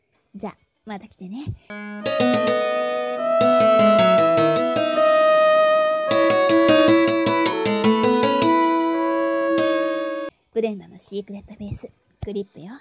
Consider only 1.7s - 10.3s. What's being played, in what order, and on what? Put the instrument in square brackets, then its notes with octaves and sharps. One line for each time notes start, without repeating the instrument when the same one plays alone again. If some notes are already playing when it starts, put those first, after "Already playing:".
Already playing: [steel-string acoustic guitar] G#3
[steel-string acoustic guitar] C#4 [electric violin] D#5
[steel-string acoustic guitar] B3
A3
B3
[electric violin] E5
[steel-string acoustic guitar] B3
A3
G#3
F#3
E3
D#3
B3
D#4
[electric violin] D#5
[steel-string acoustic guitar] E4 [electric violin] C#5
[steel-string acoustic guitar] F#4
E4
D#4
E4
E4
[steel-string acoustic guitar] E4 [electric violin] B4
[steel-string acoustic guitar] F#3
[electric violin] A4
[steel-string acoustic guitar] G#3
[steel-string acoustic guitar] A3 [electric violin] B4
[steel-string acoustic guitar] B3
C#4
E4
[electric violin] C#5
[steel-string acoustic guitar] D#4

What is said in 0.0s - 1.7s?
じゃ、また来てね。